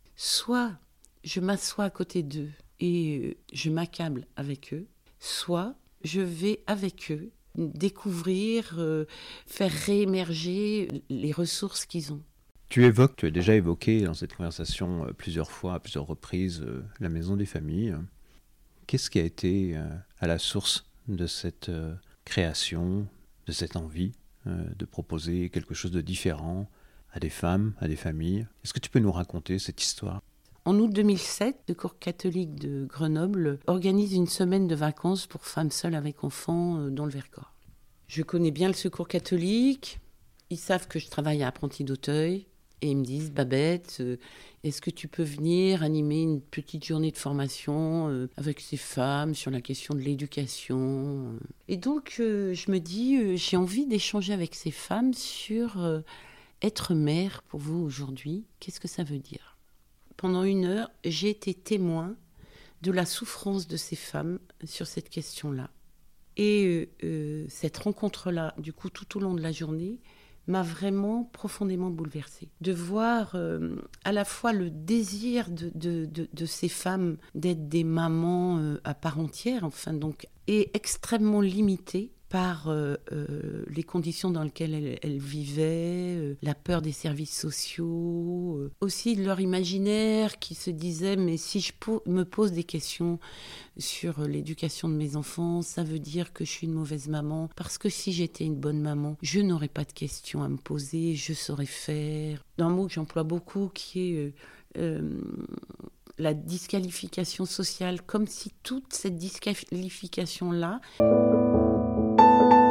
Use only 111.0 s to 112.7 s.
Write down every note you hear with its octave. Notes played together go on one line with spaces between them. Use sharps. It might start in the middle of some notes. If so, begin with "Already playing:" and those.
Already playing: A2 D5
B3
B3
A2
A2
A2
B3 A5
B3
A5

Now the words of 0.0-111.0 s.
soit je m'assois à côté d'eux et euh, je m'accable avec eux, soit je vais avec eux découvrir, euh, faire réémerger les ressources qu'ils ont. Tu évoques, tu as déjà évoqué dans cette conversation euh, plusieurs fois, à plusieurs reprises, la maison des familles. Qu'est-ce qui a été à la source de cette création, de cette envie de proposer quelque chose de différent à des femmes, à des familles? Est-ce que tu peux nous raconter cette histoire? En août 2007, le cours catholique de Grenoble organise une semaine de vacances pour femmes seules avec enfants euh, dans le Vercors. Je connais bien le secours catholique, ils savent que je travaille à Apprenti d'Auteuil, et ils me disent, Babette, euh, est-ce que tu peux venir animer une petite journée de formation euh, avec ces femmes sur la question de l'éducation Et donc, je me dis, j'ai envie d'échanger avec ces femmes sur être mère pour vous aujourd'hui. Qu'est-ce que ça veut dire? Pendant une heure, j'ai été témoin de la souffrance de ces femmes sur cette question-là. Et euh, euh, cette rencontre-là, du coup, tout au long de la journée, m'a vraiment profondément bouleversée. De voir euh, à la fois le désir de, de, ces femmes d'être des mamans à part entière, enfin donc, et extrêmement limité par euh, euh, les conditions dans lesquelles elles, vivaient, euh, la peur des services sociaux, aussi leur imaginaire qui se disait mais si je me pose des questions sur l'éducation de mes enfants, ça veut dire que je suis une mauvaise maman, parce que si j'étais une bonne maman, je n'aurais pas de questions à me poser, je saurais faire. Un mot que j'emploie beaucoup qui est la disqualification sociale, comme si toute cette disqualification-là